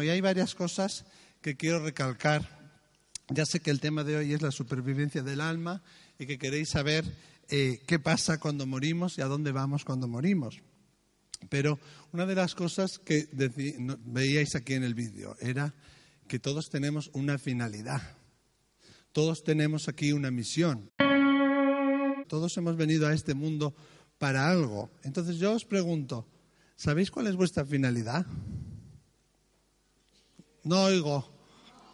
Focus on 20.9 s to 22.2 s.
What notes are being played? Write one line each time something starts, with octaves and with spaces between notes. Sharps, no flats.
C#4